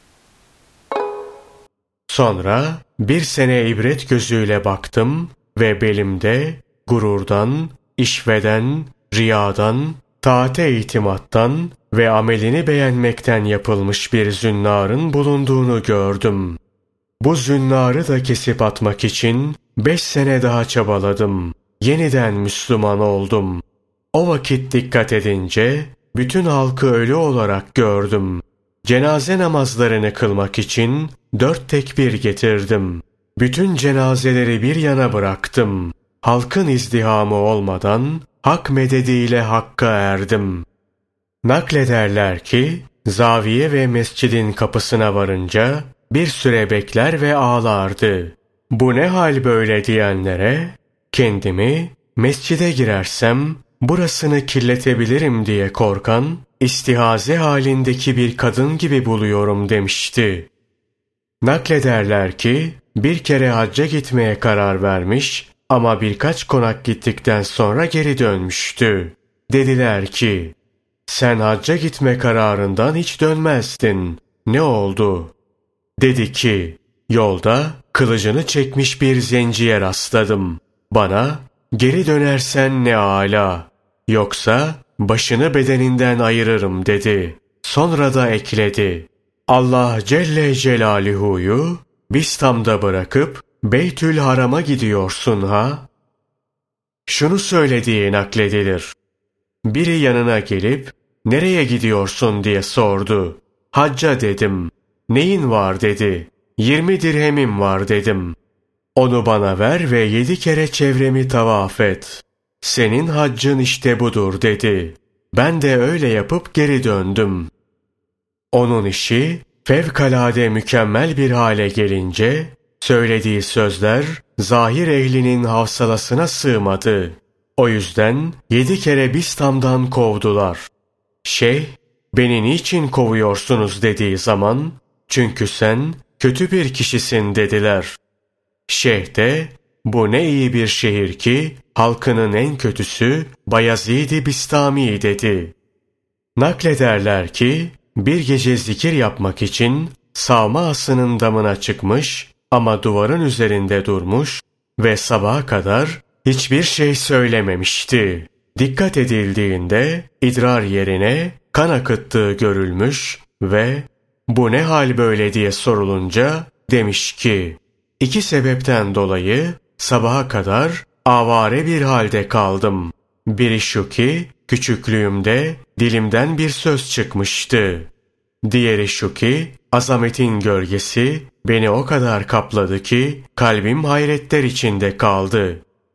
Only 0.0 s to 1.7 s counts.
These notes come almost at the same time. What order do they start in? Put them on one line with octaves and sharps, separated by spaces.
C#5 G#4 B4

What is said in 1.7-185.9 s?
Sonra bir sene ibret gözüyle baktım ve belimde gururdan, işveden, riyadan, taate itimattan ve amelini beğenmekten yapılmış bir zünnarın bulunduğunu gördüm. Bu zünnarı da kesip atmak için beş sene daha çabaladım. Yeniden Müslüman oldum. O vakit dikkat edince bütün halkı ölü olarak gördüm. Cenaze namazlarını kılmak için dört tekbir getirdim. Bütün cenazeleri bir yana bıraktım. Halkın izdihamı olmadan hak medediyle hakka erdim. Naklederler ki, zaviye ve mescidin kapısına varınca bir süre bekler ve ağlardı. Bu ne hal böyle diyenlere, kendimi mescide girersem burasını kirletebilirim diye korkan, istihaze halindeki bir kadın gibi buluyorum demişti. Naklederler ki, bir kere hacca gitmeye karar vermiş ama birkaç konak gittikten sonra geri dönmüştü. Dediler ki, sen hacca gitme kararından hiç dönmezdin. Ne oldu? Dedi ki, yolda kılıcını çekmiş bir zenciye rastladım. Bana, geri dönersen ne ala, yoksa başını bedeninden ayırırım dedi. Sonra da ekledi. Allah Celle Celaluhu'yu Bistam'da bırakıp Beytül Haram'a gidiyorsun ha? Şunu söylediği nakledilir. Biri yanına gelip nereye gidiyorsun diye sordu. Hacca dedim. Neyin var dedi. Yirmi dirhemim var dedim. Onu bana ver ve yedi kere çevremi tavaf et. Senin haccın işte budur dedi. Ben de öyle yapıp geri döndüm. Onun işi fevkalade mükemmel bir hale gelince söylediği sözler zahir ehlinin hafsalasına sığmadı. O yüzden yedi kere Bistam'dan kovdular. Şeyh, beni niçin kovuyorsunuz dediği zaman, çünkü sen kötü bir kişisin dediler. Şeyh de, bu ne iyi bir şehir ki, halkının en kötüsü Bayezid-i Bistami dedi. Naklederler ki, bir gece zikir yapmak için sağma asının damına çıkmış ama duvarın üzerinde durmuş ve sabaha kadar hiçbir şey söylememişti. Dikkat edildiğinde idrar yerine kan akıttığı görülmüş ve bu ne hal böyle diye sorulunca demiş ki iki sebepten dolayı sabaha kadar avare bir halde kaldım. Biri şu ki küçüklüğümde dilimden bir söz çıkmıştı. Diğeri şu ki azametin gölgesi beni o kadar kapladı ki kalbim hayretler içinde kaldı.